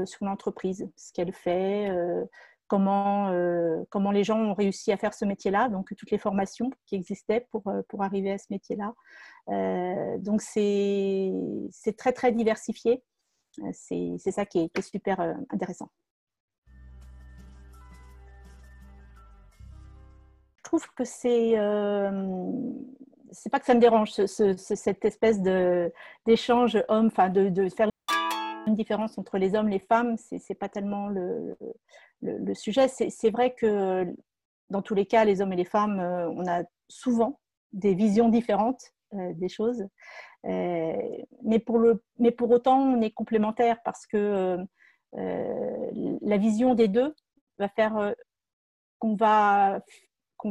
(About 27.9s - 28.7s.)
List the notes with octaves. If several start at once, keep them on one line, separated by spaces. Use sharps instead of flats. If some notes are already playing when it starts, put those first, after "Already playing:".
A3 E4 G#4 B5 D6
A5 C#6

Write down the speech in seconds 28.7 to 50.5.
une différence entre les hommes et les femmes, c'est pas tellement le, sujet. C'est vrai que dans tous les cas, les hommes et les femmes, euh, on a souvent des visions différentes euh, des choses. Euh, mais, pour le, mais pour autant, on est complémentaires parce que la vision des deux va faire qu'on va, qu'on